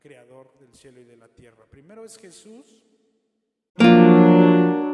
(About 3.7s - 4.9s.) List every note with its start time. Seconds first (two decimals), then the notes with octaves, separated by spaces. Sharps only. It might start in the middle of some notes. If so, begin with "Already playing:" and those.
3.80 F3 F#3 A#3 D4 F4